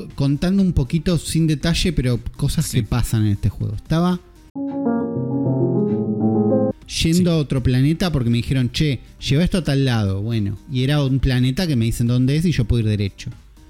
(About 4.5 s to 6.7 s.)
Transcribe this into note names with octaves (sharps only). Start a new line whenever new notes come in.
C#4
C#4
A#3
A#3
C3
C#4
C3
F3
G#3
A2
G#3
A2
G#3
C4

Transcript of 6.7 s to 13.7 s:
yendo Sí. a otro planeta porque me dijeron, che, lleva esto a tal lado. Bueno, y era un planeta que me dicen dónde es y yo puedo ir derecho.